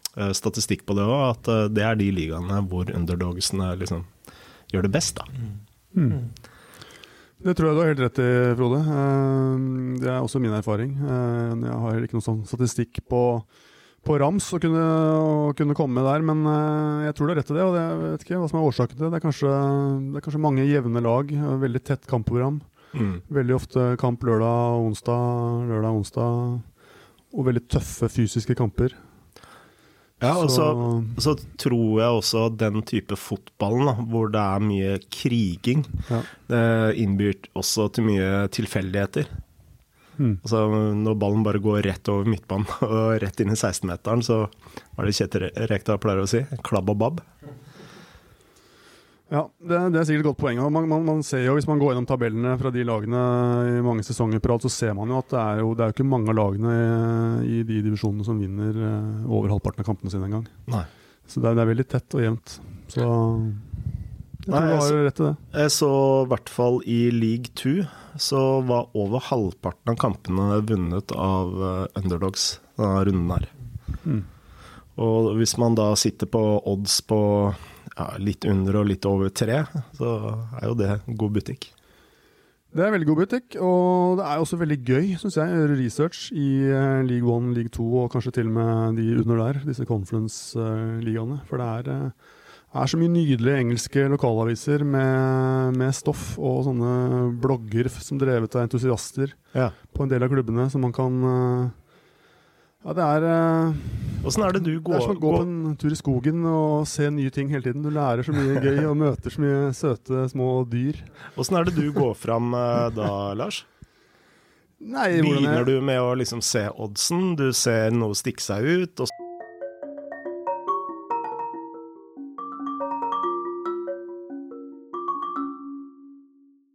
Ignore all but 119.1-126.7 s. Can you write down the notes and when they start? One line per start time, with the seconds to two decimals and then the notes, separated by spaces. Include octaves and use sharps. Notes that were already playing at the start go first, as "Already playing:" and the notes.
Already playing: F5
119.19 F4
119.40 A4 E5
119.61 C#5
119.83 C#4 D5
119.98 D5
120.04 C#5
120.12 E5
120.25 F4 D5
120.47 C#5 A#5
120.67 G4 C#6
120.89 E4
121.10 A#4 A#5
121.24 A5
121.32 A#4
121.39 A#5
121.54 E4
121.74 A#4
121.96 G4
122.17 C#4
122.38 A#4 D6
122.52 E6
122.59 C#4
122.66 D6
122.80 C#5 A#5
122.91 A#5
123.02 A#4 A#5
123.12 D6
123.23 F4 D6
123.45 F4
123.66 F4 E6
123.87 C#5
124.08 F4
124.30 C#4
124.51 A#4
124.72 E4
124.93 F4 D6
125.08 C#6
125.15 D4
125.22 D6
125.36 C#4 E6